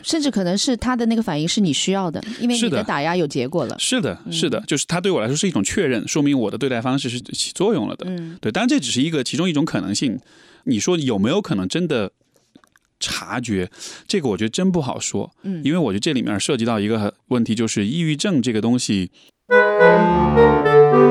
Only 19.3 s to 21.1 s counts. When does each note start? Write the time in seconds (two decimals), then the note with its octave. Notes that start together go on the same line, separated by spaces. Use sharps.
19.51 G#3 B4
19.79 F3 B4
20.08 D2
20.36 D3 A#4
20.64 D3 A4
20.92 B3 G4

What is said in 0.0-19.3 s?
甚至可能是他的那个反应是你需要的，因为你的的打压有结果了。是的，嗯是的，就是他对我来说是一种确认，说明我的对待方式是起作用了的。嗯对，当然这只是一个其中一种可能性。你说有没有可能真的察觉？这个我觉得真不好说，嗯因为我觉得这里面涉及到一个问题，就是抑郁症这个东西